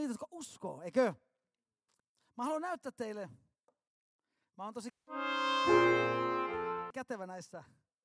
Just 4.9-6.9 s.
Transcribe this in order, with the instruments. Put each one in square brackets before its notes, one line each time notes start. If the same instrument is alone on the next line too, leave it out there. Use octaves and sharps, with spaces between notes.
[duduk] C#4 [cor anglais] D#4 [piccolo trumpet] C5
[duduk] A#2 [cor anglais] C4 [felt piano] F4 G#4
[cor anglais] F3 [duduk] A4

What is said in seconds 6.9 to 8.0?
kätevä näissä.